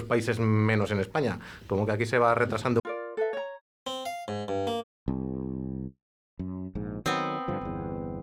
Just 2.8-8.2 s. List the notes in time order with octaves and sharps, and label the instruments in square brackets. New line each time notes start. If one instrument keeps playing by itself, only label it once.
[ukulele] F4 A#4 D5
A4 B4 E5
C#5 A#5
[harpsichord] C4
F5
G#2
G2
A#3
[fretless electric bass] C2
F#2
A#1 G#2
[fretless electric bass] D#3 F#3 [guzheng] B3 C4
[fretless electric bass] G2 D3 F3
G1 E2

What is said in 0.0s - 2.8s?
países menos en España. Como que aquí se va retrasando